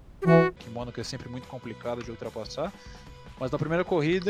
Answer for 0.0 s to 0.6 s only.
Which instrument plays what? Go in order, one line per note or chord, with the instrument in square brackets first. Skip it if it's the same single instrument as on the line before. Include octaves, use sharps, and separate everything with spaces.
[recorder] G4
[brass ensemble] E3 [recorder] F#4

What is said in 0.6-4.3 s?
Que Mônaco é sempre muito complicado de ultrapassar. Mas na primeira corrida